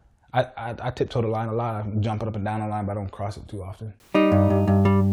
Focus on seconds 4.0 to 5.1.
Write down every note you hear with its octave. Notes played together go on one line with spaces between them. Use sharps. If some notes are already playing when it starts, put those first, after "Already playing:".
G3 D#4
G2
G2
G2
G3